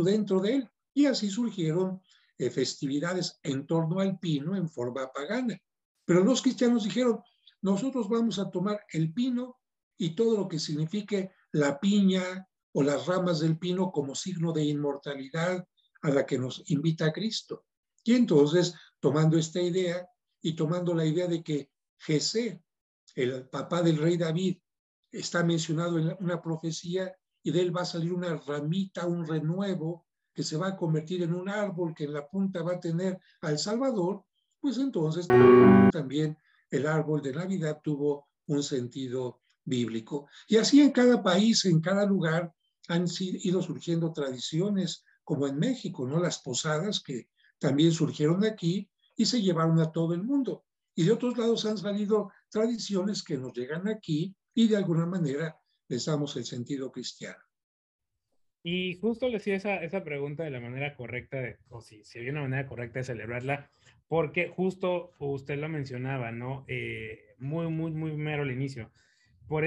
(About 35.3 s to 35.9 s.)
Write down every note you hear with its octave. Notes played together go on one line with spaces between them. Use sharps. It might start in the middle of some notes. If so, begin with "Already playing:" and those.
Already playing: B2 F#4
B2 G4
G2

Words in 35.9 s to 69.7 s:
también el árbol de Navidad tuvo un sentido bíblico. Y así en cada país, en cada lugar, han ido surgiendo tradiciones, como en México, ¿no? Las posadas que también surgieron aquí y se llevaron a todo el mundo. Y de otros lados han salido tradiciones que nos llegan aquí y de alguna manera les damos el sentido cristiano. Y justo le hacía esa, esa pregunta de la manera correcta, de, o si, si había una manera correcta de celebrarla, porque justo usted lo mencionaba, ¿no? Eh, muy, muy, muy mero al inicio. Por